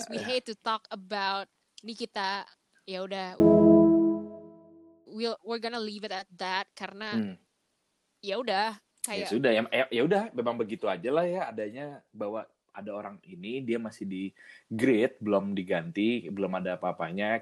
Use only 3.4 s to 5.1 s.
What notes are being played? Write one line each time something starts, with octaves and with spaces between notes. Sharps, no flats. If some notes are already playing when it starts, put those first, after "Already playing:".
Already playing: F2 E3 G#3 E4